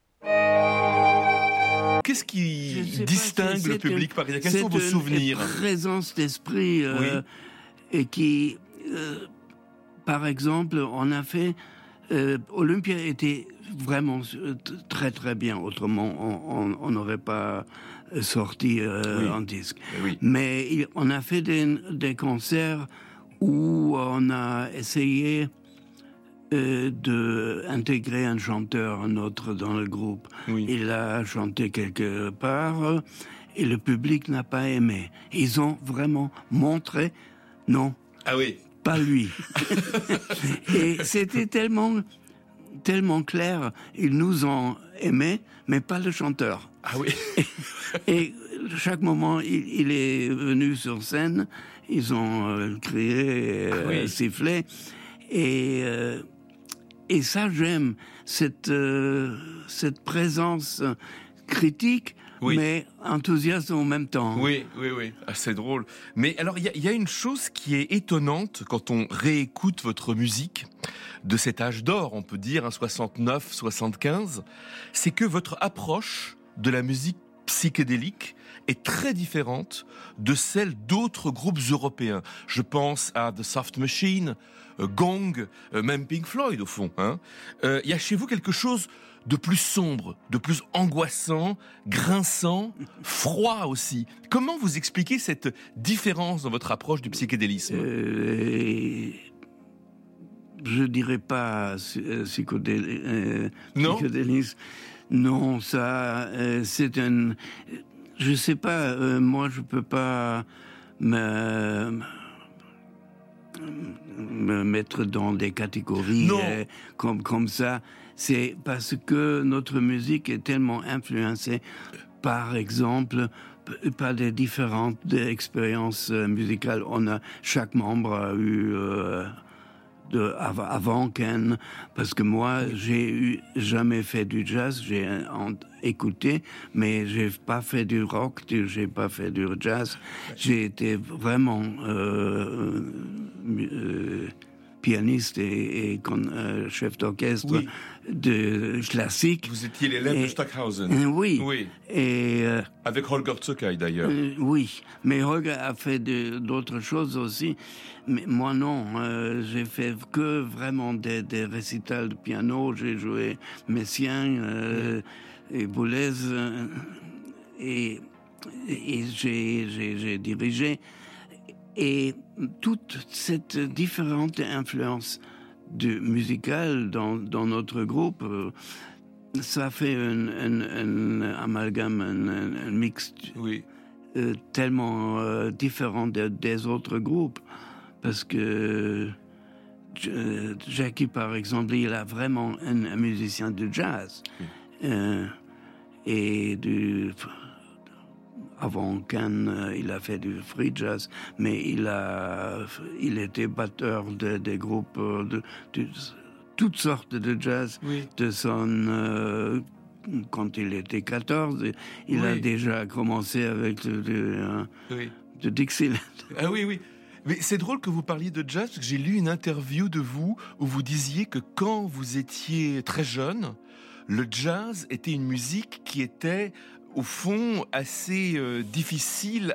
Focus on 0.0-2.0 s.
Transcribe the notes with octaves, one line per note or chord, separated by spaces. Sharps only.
G#2 D#3 G#3 D#5
G5
G5
G5
G#2 D#3 G#3 G5